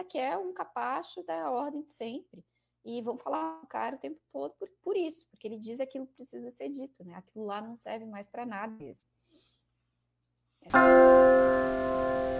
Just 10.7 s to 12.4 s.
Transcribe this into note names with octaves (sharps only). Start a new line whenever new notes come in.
C3 F4